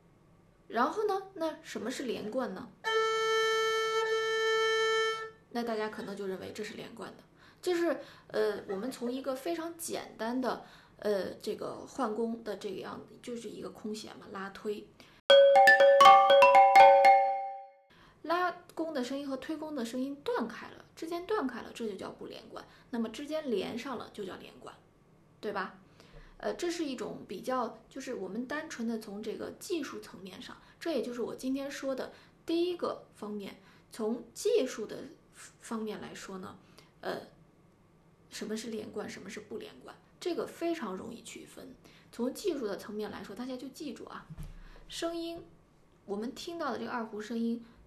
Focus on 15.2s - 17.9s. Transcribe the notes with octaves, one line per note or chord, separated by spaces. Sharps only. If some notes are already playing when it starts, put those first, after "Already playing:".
C#5
G5
A6
C#5
C#6
G5 D6
C#5
B5
G5
G5
C#5 A5
G5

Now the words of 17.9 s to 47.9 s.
拉弓的声音和推弓的声音断开了，之间断开了，这就叫不连贯。那么之间连上了，就叫连贯，对吧？呃，这是一种比较，就是我们单纯的从这个技术层面上，这也就是我今天说的第一个方面。从技术的方面来说呢，呃，什么是连贯，什么是不连贯，这个非常容易区分。从技术的层面来说，大家就记住啊，声音，我们听到的这个二胡声音。